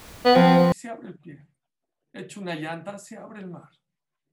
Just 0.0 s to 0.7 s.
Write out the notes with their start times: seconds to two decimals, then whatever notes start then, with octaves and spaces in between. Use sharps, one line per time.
0.25 B3
0.35 F3 C4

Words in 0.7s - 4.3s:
se abre el pie. He hecho una llanta, se abre el mar.